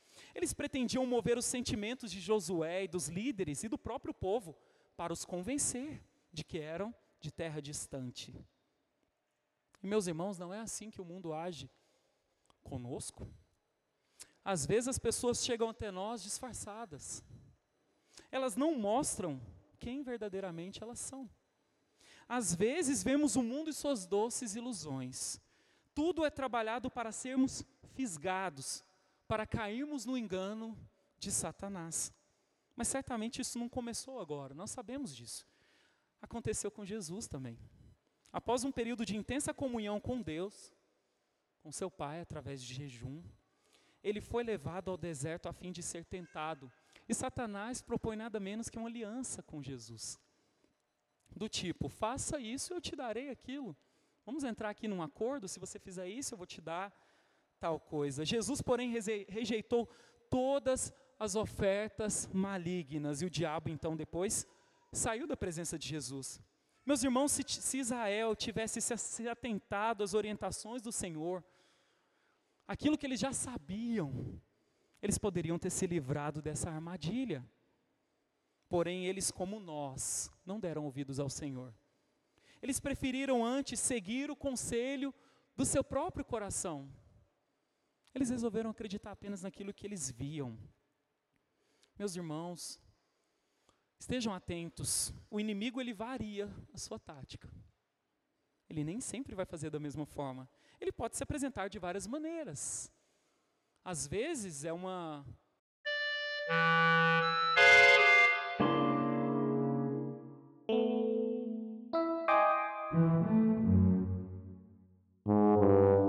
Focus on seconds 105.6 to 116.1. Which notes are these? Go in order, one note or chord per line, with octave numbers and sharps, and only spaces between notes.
D5
E3
E6
G#4 B4 C#5 F5 A5 C6
G4 F5
C#3 A#3 D4 E4 C6
A3 B3
E4 E5
D#5 G5 G#5 C6 D6 D#6
E3
A3
F#2
G#2
G2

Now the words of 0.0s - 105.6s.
Eles pretendiam mover os sentimentos de Josué e dos líderes e do próprio povo para os convencer de que eram de terra distante. E, meus irmãos, não é assim que o mundo age conosco. Às vezes as pessoas chegam até nós disfarçadas. Elas não mostram quem verdadeiramente elas são. Às vezes vemos o mundo e suas doces ilusões. Tudo é trabalhado para sermos fisgados, para cairmos no engano de Satanás. Mas certamente isso não começou agora, nós sabemos disso. Aconteceu com Jesus também. Após um período de intensa comunhão com Deus, com seu pai através de jejum. Ele foi levado ao deserto a fim de ser tentado. E Satanás propõe nada menos que uma aliança com Jesus. Do tipo, faça isso eu te darei aquilo. Vamos entrar aqui num acordo, se você fizer isso, eu vou te dar tal coisa. Jesus, porém, rejeitou todas as ofertas malignas e o diabo, então, depois saiu da presença de Jesus. Meus irmãos, se Israel tivesse se atentado às orientações do Senhor, aquilo que eles já sabiam, eles poderiam ter se livrado dessa armadilha. Porém, eles, como nós, não deram ouvidos ao Senhor. Eles preferiram antes seguir o conselho do seu próprio coração. Eles resolveram acreditar apenas naquilo que eles viam. Meus irmãos, Estejam atentos, o inimigo ele varia a sua tática. Ele nem sempre vai fazer da mesma forma. Ele pode se apresentar de várias maneiras. Às vezes é uma